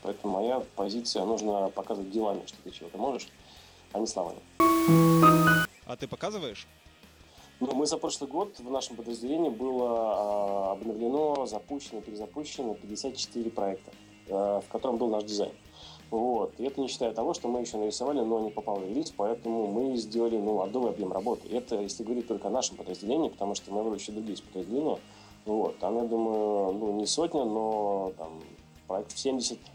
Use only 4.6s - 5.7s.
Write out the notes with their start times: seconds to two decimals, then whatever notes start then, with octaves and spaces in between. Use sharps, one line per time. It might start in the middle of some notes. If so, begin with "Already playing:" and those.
Already playing: E4 C#6
4.88 E3
5.22 D#4 D#6
5.47 F#6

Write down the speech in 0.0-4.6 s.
Поэтому моя позиция, нужно показывать делами, что ты чего-то можешь, а не словами.